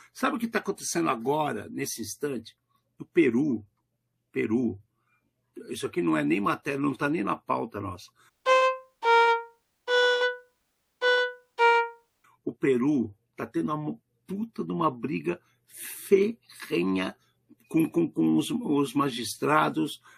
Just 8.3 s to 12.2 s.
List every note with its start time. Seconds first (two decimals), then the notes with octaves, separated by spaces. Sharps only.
8.47 C5
9.03 A#4
9.89 B4
11.02 B4
11.59 A#4